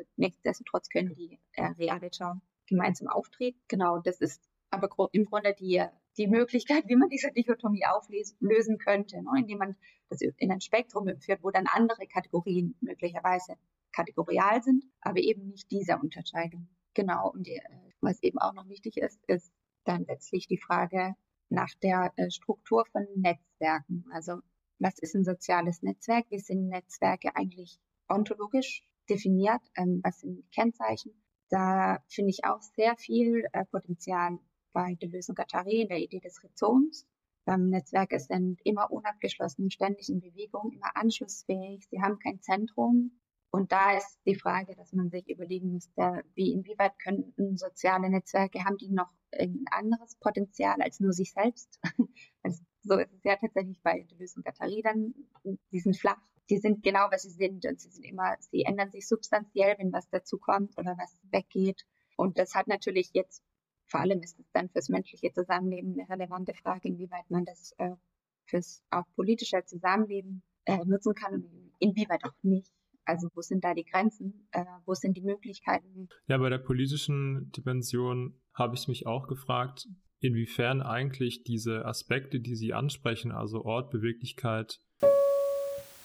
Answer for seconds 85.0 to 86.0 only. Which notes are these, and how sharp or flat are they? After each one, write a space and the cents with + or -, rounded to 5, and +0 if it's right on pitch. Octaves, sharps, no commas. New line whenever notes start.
C#5 +15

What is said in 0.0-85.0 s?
Nichtsdestotrotz können die äh, Realiter gemeinsam auftreten. Genau, das ist aber im Grunde die, die Möglichkeit, wie man diese Dichotomie auflösen könnte, ne? indem man das in ein Spektrum führt, wo dann andere Kategorien möglicherweise kategorial sind, aber eben nicht diese Unterscheidung. Genau. Und die, äh, was eben auch noch wichtig ist, ist dann letztlich die Frage nach der äh, Struktur von Netzwerken. Also was ist ein soziales Netzwerk? Wie sind Netzwerke eigentlich ontologisch definiert? Ähm, was sind die Kennzeichen? Da finde ich auch sehr viel äh, Potenzial bei der Lösung Guattari in der Idee des Rhizoms. Ähm, Netzwerke sind immer unabgeschlossen, ständig in Bewegung, immer anschlussfähig. Sie haben kein Zentrum. Und da ist die Frage, dass man sich überlegen müsste, wie inwieweit könnten soziale Netzwerke, haben die noch ein anderes Potenzial als nur sich selbst? also, so ist es ja tatsächlich bei Deleuze und Guattari dann, die sind flach, die sind genau, was sie sind und sie sind immer, sie ändern sich substanziell, wenn was dazu kommt oder was weggeht. Und das hat natürlich jetzt, vor allem ist es dann fürs menschliche Zusammenleben eine relevante Frage, inwieweit man das äh, fürs auch politische Zusammenleben äh, nutzen kann und inwieweit auch nicht. Also wo sind da die Grenzen? Äh, wo sind die Möglichkeiten? Ja, bei der politischen Dimension habe ich mich auch gefragt, inwiefern eigentlich diese Aspekte, die Sie ansprechen, also Ort, Beweglichkeit